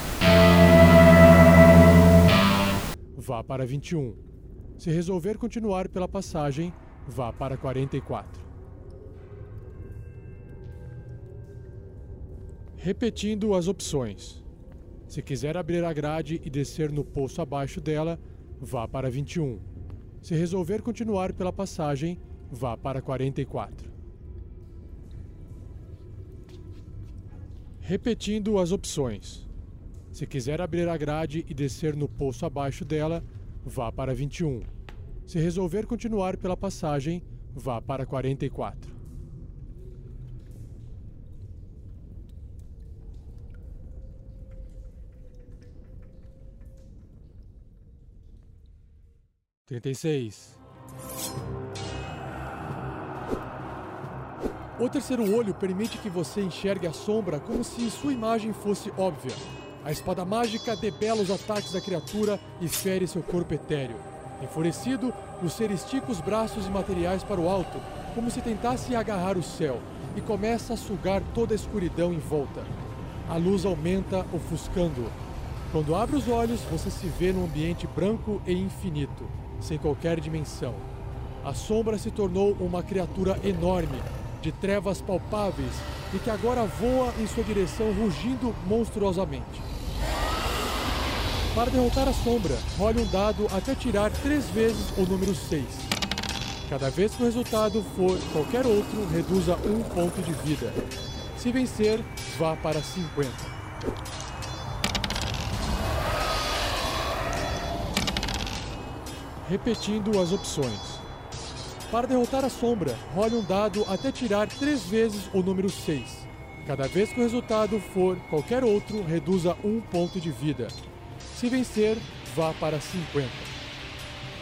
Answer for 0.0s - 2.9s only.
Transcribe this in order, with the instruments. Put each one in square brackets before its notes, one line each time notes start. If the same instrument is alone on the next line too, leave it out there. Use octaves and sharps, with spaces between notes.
[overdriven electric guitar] F2 [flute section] E5
[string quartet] E2
[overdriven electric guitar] G2